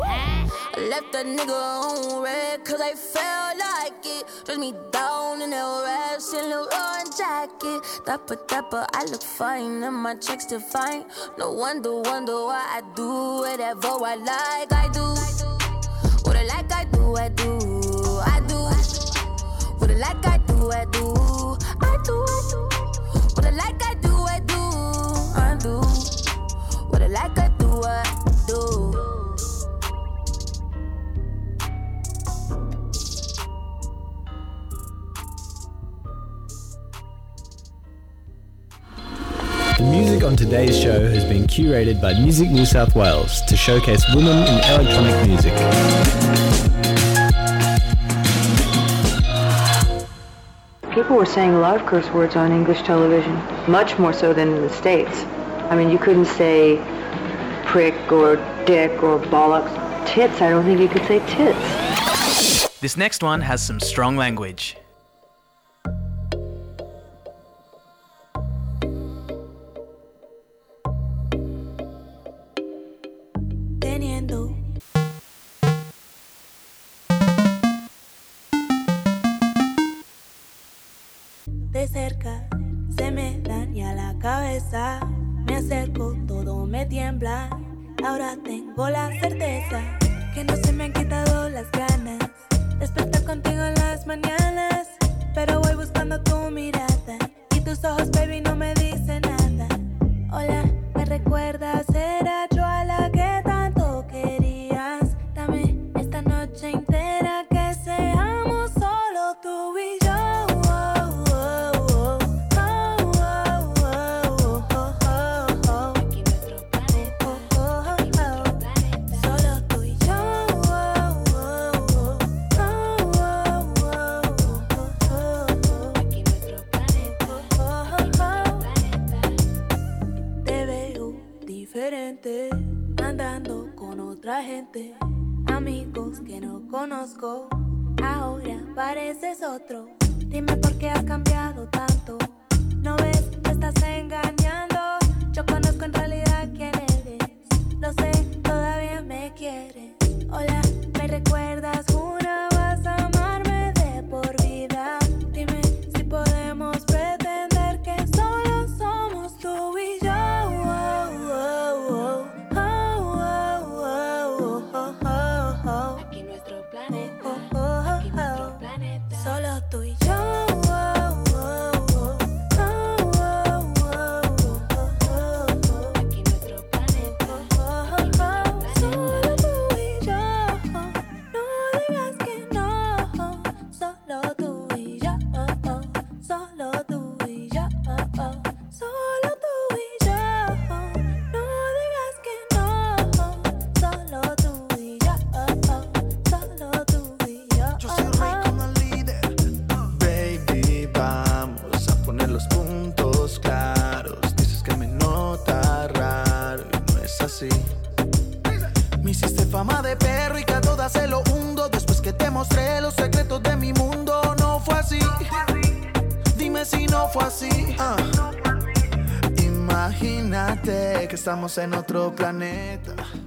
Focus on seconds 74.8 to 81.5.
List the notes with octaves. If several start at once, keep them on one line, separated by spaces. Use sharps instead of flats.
D#3
D3
D#3
F3
G3
F3
G#3
G3
A#3
D4
C4
F3
G3
A#3
A#3
A#3
C4
D#4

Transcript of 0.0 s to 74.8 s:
I left a nigga on red cause I felt like it. Dress me down in that red Saint Laurent jacket. Dapper, dapper, I look fine and my checks define. No wonder, wonder why I do whatever I like. I do what I like, I do, I do, I do. What I like, I do, I do, I do. What I like, I do, I do, I do. What I like, I do, I do. The music on today's show has been curated by Music New South Wales to showcase women in electronic music. People were saying a lot of curse words on English television, much more so than in the States. I mean, you couldn't say prick or dick or bollocks. Tits, I don't think you could say tits. This next one has some strong language. Teniendo